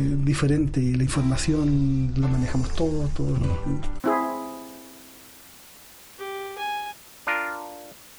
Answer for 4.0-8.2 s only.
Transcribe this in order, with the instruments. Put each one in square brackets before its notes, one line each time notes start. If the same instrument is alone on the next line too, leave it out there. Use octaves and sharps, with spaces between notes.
[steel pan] C4 E4 G#4
[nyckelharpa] G4
G#5
[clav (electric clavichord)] D4 F4 A#4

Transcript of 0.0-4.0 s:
diferente y la información la manejamos todos, todos.